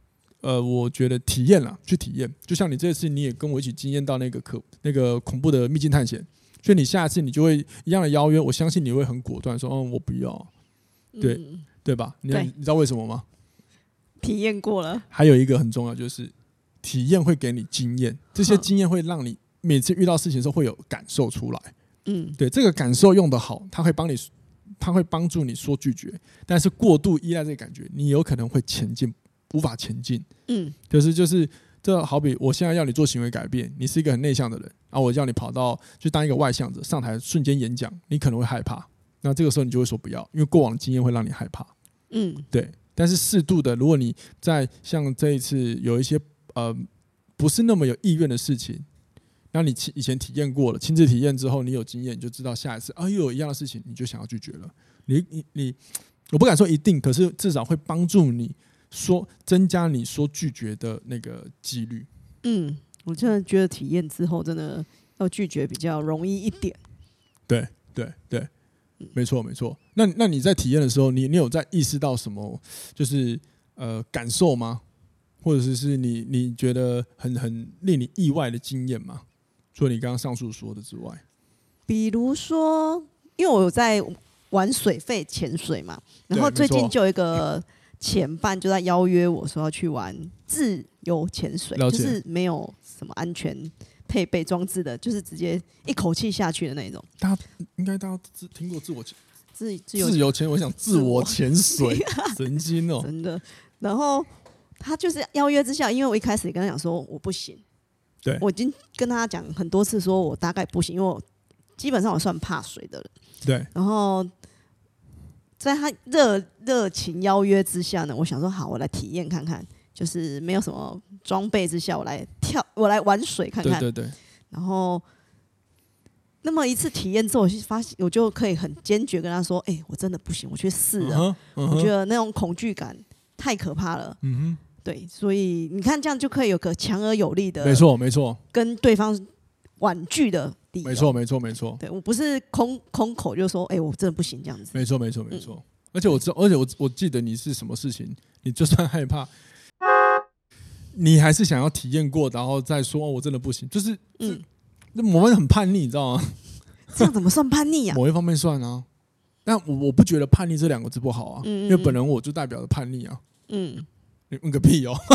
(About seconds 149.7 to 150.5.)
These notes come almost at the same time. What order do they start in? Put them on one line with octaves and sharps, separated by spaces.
F#4 G#4 C5